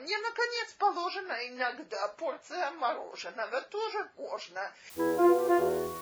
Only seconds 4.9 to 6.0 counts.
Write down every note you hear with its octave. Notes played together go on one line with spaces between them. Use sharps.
E2 E4
F4
B2
G4
F4
E2 F#4